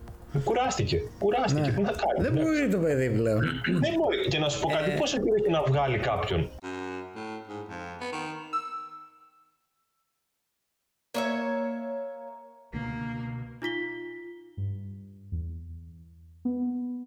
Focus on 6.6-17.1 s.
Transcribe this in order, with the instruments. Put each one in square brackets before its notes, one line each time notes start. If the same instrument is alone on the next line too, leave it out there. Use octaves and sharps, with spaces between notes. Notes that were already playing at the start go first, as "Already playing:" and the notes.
[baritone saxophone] F#2
A2
G#2
F2
B3
D#3
[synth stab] E6
[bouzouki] A#3 C#5 E5
[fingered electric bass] C#2 D3 A3 [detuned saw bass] B2 [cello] A#3
[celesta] D#4 F4 B6 G7
[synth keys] G2
E2
B3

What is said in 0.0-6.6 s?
Κουράστηκε. Κουράστηκε. Τι να κάνει. Ναι. Δεν ναι. μπορεί το παιδί πλέον. Δεν μπορεί. Και να σου πω Ε. κάτι, πόσο καιρό έχει να βγάλει κάποιον.